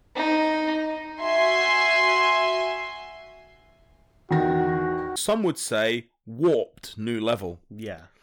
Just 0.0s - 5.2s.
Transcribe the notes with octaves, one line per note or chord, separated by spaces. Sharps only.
D#4
F#4 E5 G#5 C6
E2 D#3 F#4 A#6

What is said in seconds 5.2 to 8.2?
some would say warped new level. yeah,